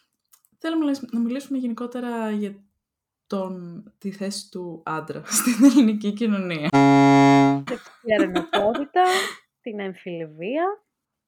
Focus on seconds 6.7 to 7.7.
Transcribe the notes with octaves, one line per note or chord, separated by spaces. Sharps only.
C#3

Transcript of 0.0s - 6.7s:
Θέλουμε να μιλήσουμε γενικότερα για τον, τη θέση του άντρα στην ελληνική κοινωνία.